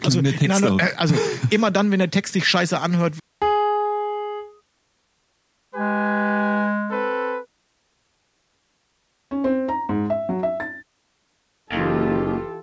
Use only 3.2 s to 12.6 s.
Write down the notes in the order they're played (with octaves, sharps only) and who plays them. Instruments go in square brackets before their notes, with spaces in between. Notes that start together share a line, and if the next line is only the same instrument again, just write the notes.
[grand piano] G#4
[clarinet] G#3 [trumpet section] G4 B4 G#5
[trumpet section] C4 A4 B4
[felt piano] C#4
C4
A#5
G#2
E5
F#3
E5
A6
[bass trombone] F#1 [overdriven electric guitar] D#2 [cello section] E3 F4 [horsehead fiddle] G4 A4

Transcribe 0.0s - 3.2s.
klingt der Text einer- auch. äh, also immer dann, wenn der Text sich scheiße anhört,